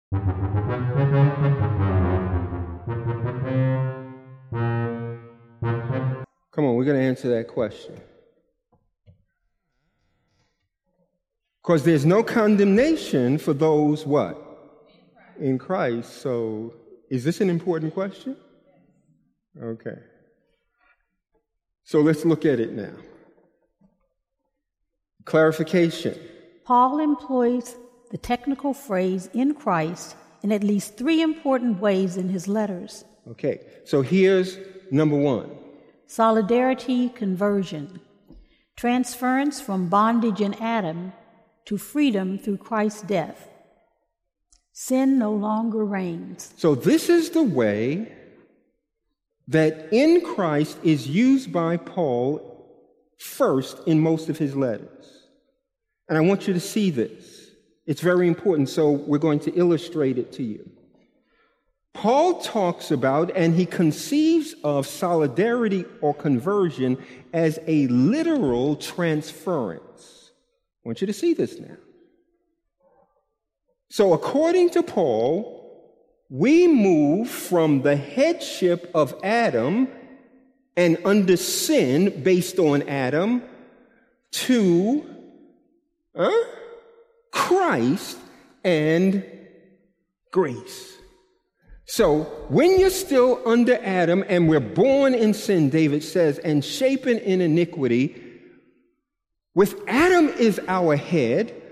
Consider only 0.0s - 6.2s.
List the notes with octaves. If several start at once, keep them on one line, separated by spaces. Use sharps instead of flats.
G2
F#2
G2
G#2
B2
C#3
C#3
D3
C#3
G#2
G2
F#2
F2
F#2
F2
F2
A#2
A#2
B2
C3
A#2
A#2
C3